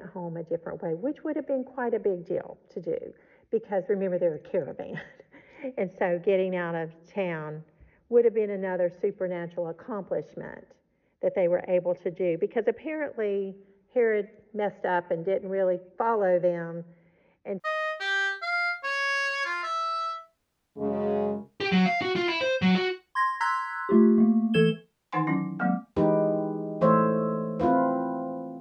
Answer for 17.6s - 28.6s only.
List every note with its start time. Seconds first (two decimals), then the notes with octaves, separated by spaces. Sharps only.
17.64 D#5
18.00 G4
18.42 F5
18.83 C#5
19.45 F4
19.63 E5
20.77 F#2 C#3 G#3
21.60 G4
21.72 F#3
21.86 F5
22.02 F#4
22.16 F4
22.28 E4
22.41 C5
22.62 F#3
22.75 F#4
23.15 C6 G#6 A#6
23.40 A#5 C6 E6 F#6 G#6 B6
23.89 A3 F4 G4
24.18 A3 A#3
24.54 E3 A3 A4 G#6 E7 G7
25.12 D#3 E3 D#4 F#5 G#5 C6
25.27 F#3 C#4 E4
25.59 F#3 G#3 A#3 C4
25.96 E3 G#3 D#4 G4 B4
26.81 E3 A3 C5 C#5 E5
27.60 C4 E4 F4 B4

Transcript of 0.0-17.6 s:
home a different way, which would have been quite a big deal to do because remember, they're a caravan. and so getting out of town would have been another supernatural accomplishment that they were able to do because apparently Herod messed up and didn't really follow them. And